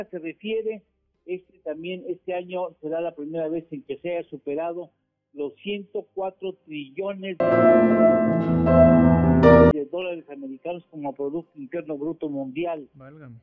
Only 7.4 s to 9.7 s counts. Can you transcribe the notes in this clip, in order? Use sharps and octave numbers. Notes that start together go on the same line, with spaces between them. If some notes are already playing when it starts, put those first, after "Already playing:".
Already playing: F3 C4 C5 D5 E5 F5
A#2 C5 E5
A3
A3 C5 E5
A3
E3
E2
E2 C5 E5
E2
E2
C3
E2 A#4 D5